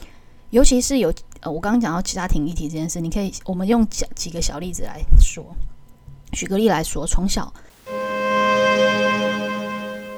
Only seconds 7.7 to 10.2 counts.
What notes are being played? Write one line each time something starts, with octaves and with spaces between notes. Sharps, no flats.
G#3 C5